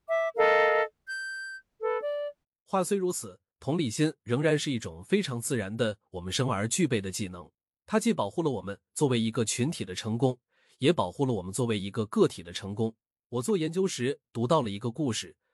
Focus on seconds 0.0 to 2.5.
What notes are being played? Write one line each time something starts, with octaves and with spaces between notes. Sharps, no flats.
E5 D6
A4 A#4 D#5 F5
G6
A4 B4
D5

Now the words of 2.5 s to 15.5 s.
话虽如此，同理心仍然是一种非常自然的我们生而具备的技能。它既保护了我们作为一个群体的成功，也保护了我们作为一个个体的成功。我做研究时读到了一个故事，